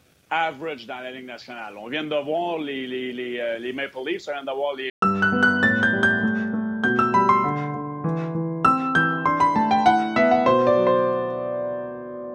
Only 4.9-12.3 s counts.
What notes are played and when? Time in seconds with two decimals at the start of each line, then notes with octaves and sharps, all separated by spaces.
5.02 G2 E6
5.22 F#6
5.32 B3
5.43 F#6
5.63 A2 A6
5.83 G6
5.93 G3
6.03 G6
6.23 A3
6.53 A3
6.84 B2 G6
6.99 E6
7.14 G3 B5
7.29 C6
7.44 D3
7.74 D3
8.04 E3
8.34 E3
8.65 C4 E6
8.95 E3 G6
9.25 D4 C6
9.40 B5
9.56 A3 A5
9.71 G5
9.86 E4 F#5
10.16 B3 E5
10.31 F#5
10.46 B2 C5
10.67 D5
10.76 F#3
10.87 C5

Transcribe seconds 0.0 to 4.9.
average dans la Ligue nationale. On vient de voir les, les, les, euh, Maple Leafs, on vient de voir les